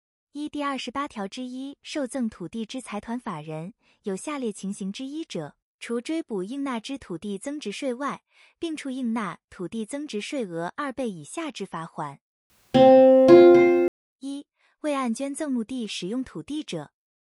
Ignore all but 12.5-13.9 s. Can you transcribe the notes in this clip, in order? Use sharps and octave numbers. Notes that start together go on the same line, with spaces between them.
C4
F4
C5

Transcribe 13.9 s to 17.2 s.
一、未按捐赠目的使用土地者；